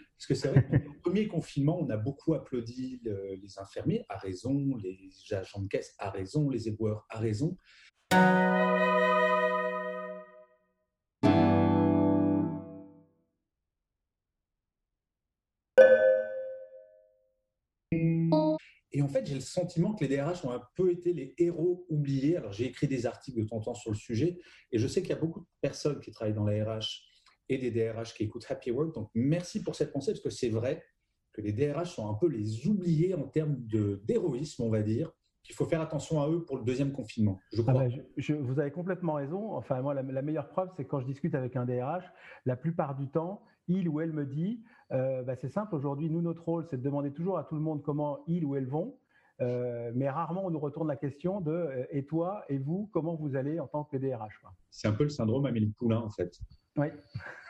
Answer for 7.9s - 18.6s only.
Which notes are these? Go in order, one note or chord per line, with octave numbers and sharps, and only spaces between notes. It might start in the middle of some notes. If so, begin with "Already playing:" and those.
F#3 B4 D#5
G2 E3 B3 D4
C5 D#5
E3
D#4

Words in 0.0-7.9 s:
parce que c'est vrai que le premier confinement, on a beaucoup applaudi les infirmiers à raison, les agents de caisse à raison, les éboueurs à raison.